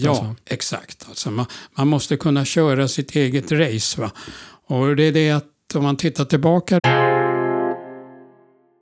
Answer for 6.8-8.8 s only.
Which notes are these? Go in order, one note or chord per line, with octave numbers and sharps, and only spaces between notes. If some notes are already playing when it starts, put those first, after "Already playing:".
C3 F3 G#3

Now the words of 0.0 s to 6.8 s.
Ja, Så. exakt. Alltså man, man måste kunna köra sitt eget race. Va? Och det är det att om man tittar tillbaka